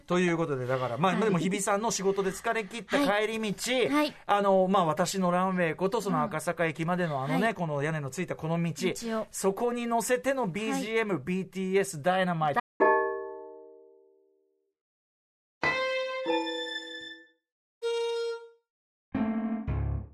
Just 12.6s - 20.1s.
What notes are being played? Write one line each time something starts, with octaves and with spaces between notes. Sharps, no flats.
D#4 G4 A#4 D#5 A5
C5 B6
E4 B4 A5 A6
A#4
A3 A#3 C4
C#2 G#2